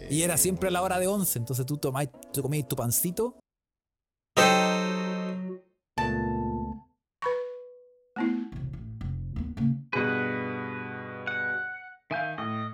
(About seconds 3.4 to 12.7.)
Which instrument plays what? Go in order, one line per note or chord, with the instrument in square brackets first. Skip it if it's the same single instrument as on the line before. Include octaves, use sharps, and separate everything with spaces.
[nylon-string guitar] F#3 [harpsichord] D#4 A4 C5 [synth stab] G4 D#5
[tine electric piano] C#2 A3 B3 [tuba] A#2 [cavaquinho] A5
[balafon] B4 B5 C#6
A3 B3 E4
[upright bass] E1 C2
A1
F1
D#2 B3
C#3 A#3
[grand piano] G2 B2 G#4 [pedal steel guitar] B4 F#5
[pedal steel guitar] F#5
[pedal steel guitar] D#3 G#5 G6 [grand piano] E5 F5
[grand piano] A2 [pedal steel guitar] D#5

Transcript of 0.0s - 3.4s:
Y era siempre a la hora de 11, entonces tú tomás, tú comías tu pancito